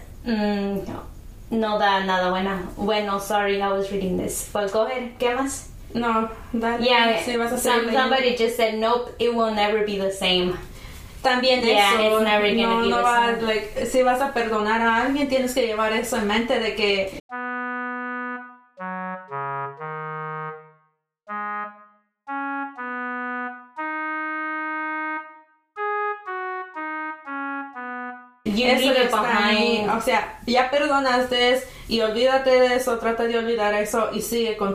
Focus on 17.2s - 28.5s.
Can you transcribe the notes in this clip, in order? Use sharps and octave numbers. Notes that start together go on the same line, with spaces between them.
B3
F#3
C#3
D#3
G#3
C#4
B3
D#4
G#4
F#4
D#4
C#4
B3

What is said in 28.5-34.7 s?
You eso leave it está ahí. behind. o sea, ya perdonaste y olvídate de eso, trata de olvidar eso y sigue con